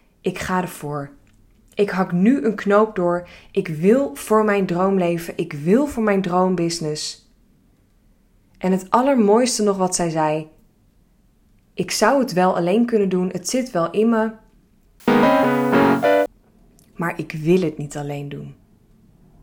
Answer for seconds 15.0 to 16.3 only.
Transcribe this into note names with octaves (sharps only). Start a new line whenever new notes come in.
D#3 G#3 A#3 B3
C4 C#4 C5 D#5 G5 B5
C#3 B3 B4
F#2 A2 C#3 F#3 A#3 C#4
D4 B4 D5 E5 F5